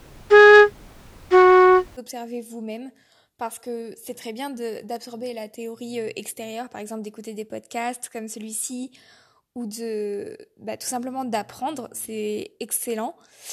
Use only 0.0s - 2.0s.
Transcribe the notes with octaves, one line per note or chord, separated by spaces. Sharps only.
G#4
F#4